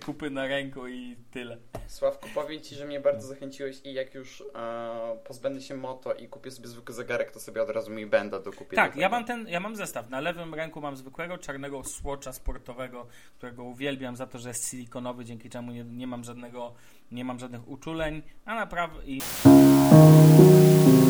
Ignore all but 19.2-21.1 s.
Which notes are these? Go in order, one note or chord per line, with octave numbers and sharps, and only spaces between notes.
C#2
D#3
F#3
C3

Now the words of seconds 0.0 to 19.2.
kupy na ręku i tyle. Sławku, powiem Ci, że mnie bardzo zachęciłeś i jak już e, pozbędę się moto i kupię sobie zwykły zegarek, to sobie od razu mi będę dokupię. Tak, do ja mam ten, ja mam zestaw. Na lewym ręku mam zwykłego czarnego słocza sportowego, którego uwielbiam za to, że jest silikonowy, dzięki czemu nie, nie mam żadnego, nie mam żadnych uczuleń, a naprawdę i